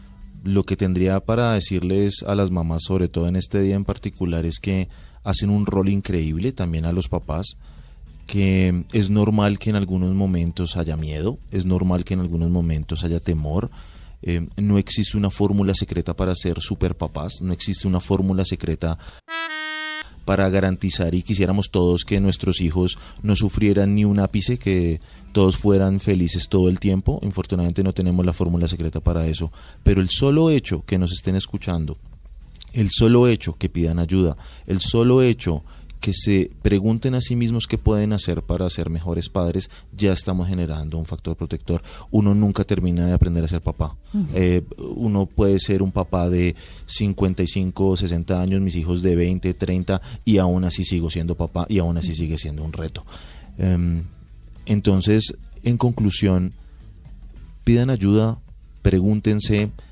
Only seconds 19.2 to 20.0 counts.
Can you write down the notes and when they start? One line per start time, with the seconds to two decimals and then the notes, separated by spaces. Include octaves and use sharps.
19.29 E4
19.49 D#4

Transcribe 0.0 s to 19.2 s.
Lo que tendría para decirles a las mamás, sobre todo en este día en particular, es que hacen un rol increíble también a los papás, que es normal que en algunos momentos haya miedo, es normal que en algunos momentos haya temor, eh, no existe una fórmula secreta para ser super papás, no existe una fórmula secreta